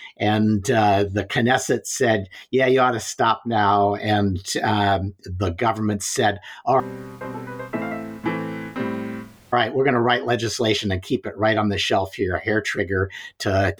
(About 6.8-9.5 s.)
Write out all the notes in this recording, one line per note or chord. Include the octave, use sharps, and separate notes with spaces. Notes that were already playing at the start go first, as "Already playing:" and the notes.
Already playing: B2 G3 C4
B2 G3 C4 C5
A4
B4
C5
A2 E3 A3 C4 E5
F5
E5
A2 E3 A3 C4
A2 G3 C4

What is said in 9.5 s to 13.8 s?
right, we're going to write legislation and keep it right on the shelf here, hair trigger to